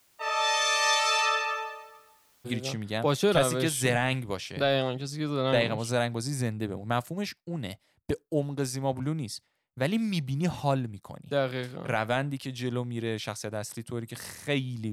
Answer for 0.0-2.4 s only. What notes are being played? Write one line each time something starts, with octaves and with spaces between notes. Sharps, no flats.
A4 D5 D#5 A5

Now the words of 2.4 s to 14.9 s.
دقیقاً. چی میگم باشه کسی که روش. زرنگ باشه دقیقاً کسی که زرنگ دقیقا با باشه. زرنگ بازی زنده بمونه مفهومش اونه به عمق زیما بلو نیست ولی می‌بینی حال می‌کنی دقیقاً روندی که جلو میره شخصیت اصلی طوری که خیلی